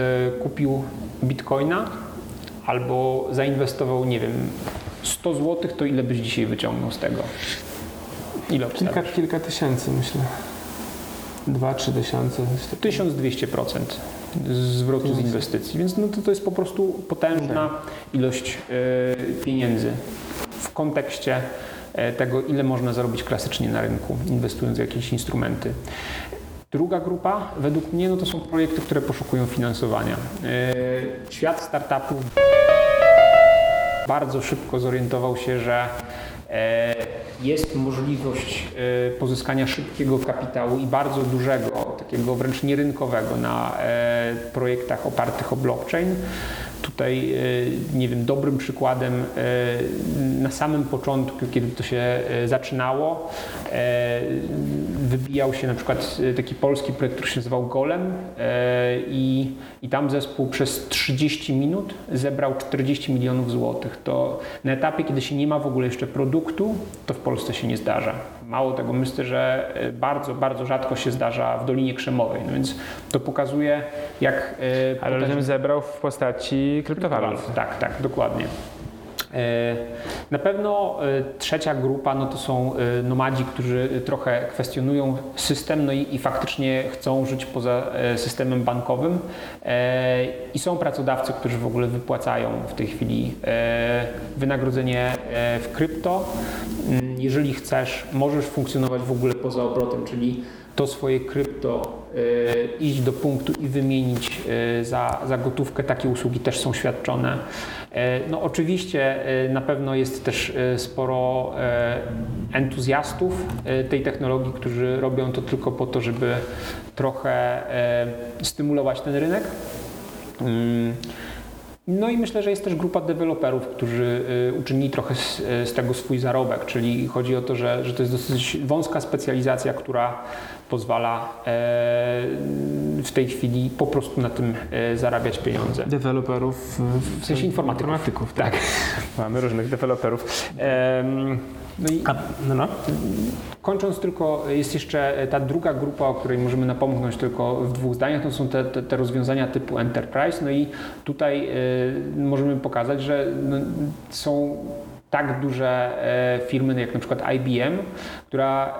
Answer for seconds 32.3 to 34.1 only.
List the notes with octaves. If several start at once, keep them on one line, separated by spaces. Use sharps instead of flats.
C#5
D5
D#5
E5
F5
E5